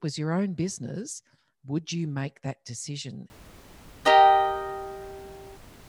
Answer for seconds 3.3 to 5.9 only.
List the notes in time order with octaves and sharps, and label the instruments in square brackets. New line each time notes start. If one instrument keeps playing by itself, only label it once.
[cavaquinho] G4 A#4 D#5 G5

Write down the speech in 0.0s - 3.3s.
was your own business, would you make that decision?